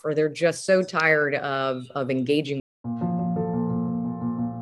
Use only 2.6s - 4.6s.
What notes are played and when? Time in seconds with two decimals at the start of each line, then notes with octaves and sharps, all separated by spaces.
2.84 A#2
3.01 F3
3.19 F3
3.36 F3 A4
3.53 A#2
3.70 A#2
3.87 A#2
4.05 A#2
4.21 A#2
4.38 A#2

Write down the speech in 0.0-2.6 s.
or they're just so tired of of engaging